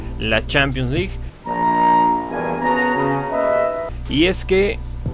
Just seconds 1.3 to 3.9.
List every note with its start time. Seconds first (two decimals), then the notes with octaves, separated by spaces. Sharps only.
1.46 A#1 A#5
2.30 E2 G2 B2 A#3 G#5
2.62 B3 C#4 F#4 G#4 A5 A#5
2.96 C#3
3.31 D#2 B4 D#5 E5